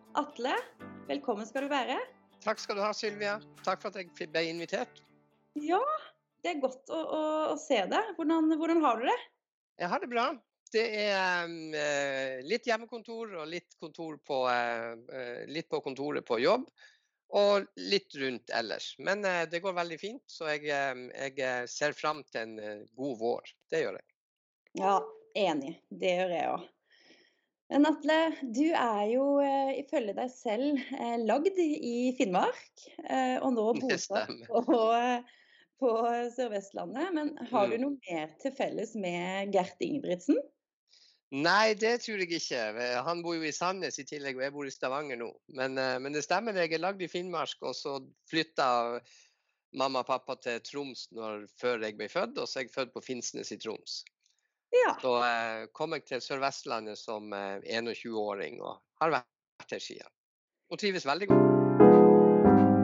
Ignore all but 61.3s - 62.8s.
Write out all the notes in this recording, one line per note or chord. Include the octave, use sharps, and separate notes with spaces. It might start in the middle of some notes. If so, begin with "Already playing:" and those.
Already playing: C3 G3 D4 F4 G#4
F3 G#3 B3 D#4 G#4
G#2 G3 C4 G4